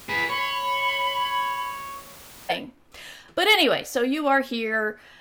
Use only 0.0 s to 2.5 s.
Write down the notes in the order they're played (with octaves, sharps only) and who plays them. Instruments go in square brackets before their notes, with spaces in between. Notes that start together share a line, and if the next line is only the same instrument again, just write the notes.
[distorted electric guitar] G#4 B4 [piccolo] B6
[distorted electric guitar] C#5 [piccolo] B5